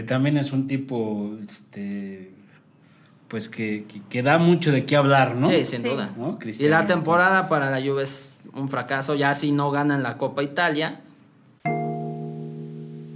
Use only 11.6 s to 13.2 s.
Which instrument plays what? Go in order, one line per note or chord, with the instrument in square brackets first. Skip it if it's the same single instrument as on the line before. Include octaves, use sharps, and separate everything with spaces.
[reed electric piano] D#3 A#3 F4 G#4 [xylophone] F5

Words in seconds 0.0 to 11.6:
también es un tipo, este, pues que, que, que da mucho de qué hablar, ¿no? Sí, sin Sí. duda. ¿No? Y la temporada para la Juve es un fracaso, ya si no ganan la Copa Italia,